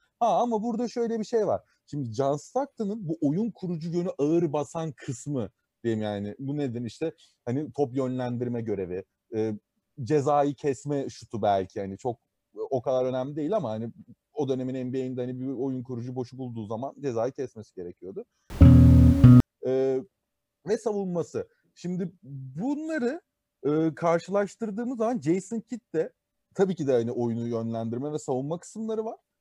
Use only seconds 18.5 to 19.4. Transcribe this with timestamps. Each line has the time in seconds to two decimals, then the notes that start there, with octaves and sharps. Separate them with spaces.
18.61 E2 B2 C#4
19.23 B2